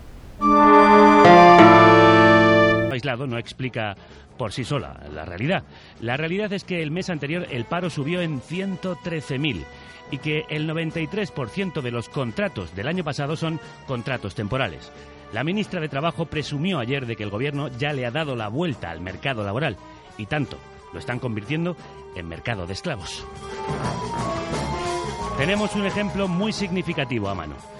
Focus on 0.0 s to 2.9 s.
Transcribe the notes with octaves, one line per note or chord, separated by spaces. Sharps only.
G#3 D4 D6
F3 D5 F5
A2 A3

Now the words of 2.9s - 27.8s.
aislado no explica por sí sola la realidad. La realidad es que el mes anterior el paro subió en 113.000 y que el 93% de los contratos del año pasado son contratos temporales. La ministra de Trabajo presumió ayer de que el gobierno ya le ha dado la vuelta al mercado laboral y tanto lo están convirtiendo en mercado de esclavos. Tenemos un ejemplo muy significativo a mano.